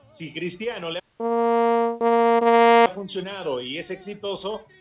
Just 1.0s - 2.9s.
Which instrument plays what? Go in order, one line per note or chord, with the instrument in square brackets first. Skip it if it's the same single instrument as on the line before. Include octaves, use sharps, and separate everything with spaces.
[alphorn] A#3
A#3
A#3